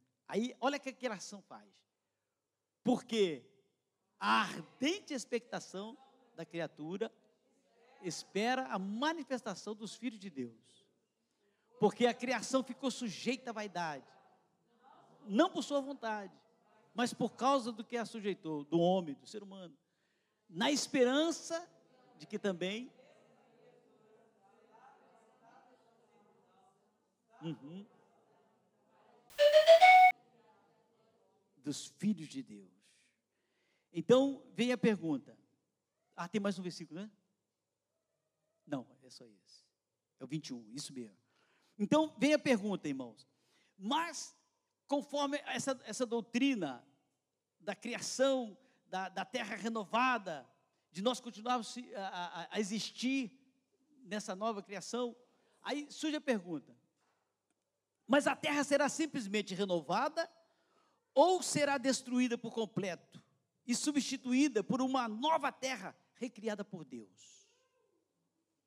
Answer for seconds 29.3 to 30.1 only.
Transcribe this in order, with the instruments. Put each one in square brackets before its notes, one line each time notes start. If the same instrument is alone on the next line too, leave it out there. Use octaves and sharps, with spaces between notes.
[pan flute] D5
D#5
E5
F#5